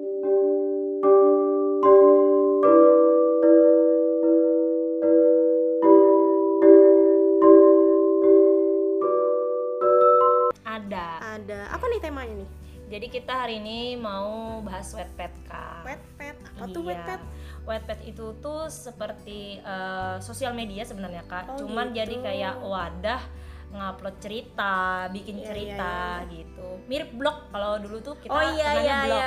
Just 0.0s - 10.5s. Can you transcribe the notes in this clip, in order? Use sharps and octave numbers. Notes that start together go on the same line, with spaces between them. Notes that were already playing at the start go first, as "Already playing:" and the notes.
Already playing: D4 G4 D5
D4 G4 D5
D4 G4 D5 D6
D4 G4 D5 C6
E4 B4 D5 D6
E4 B4 D5
E4 B4 D5
E4 B4 D5
E4 G4 D5 B5
E4 G4 D5
E4 G4 D5 C6
E4 G4 D5
F#4 B4 D5 D6
F#4 B4 D5 E6
E6
C6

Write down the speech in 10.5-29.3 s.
ada. Ada. Apa nih temanya nih? Jadi kita hari ini mau bahas wet pet kak. Wet pet. Apa tuh Iya. wet pet? Wet pet itu tuh seperti eh, sosial media sebenarnya kak. Oh, Cuman gitu. jadi kayak wadah ngupload cerita, bikin Iya, cerita iya, gitu. Mirip blog kalau dulu tuh kita oh iya iya blog, iya.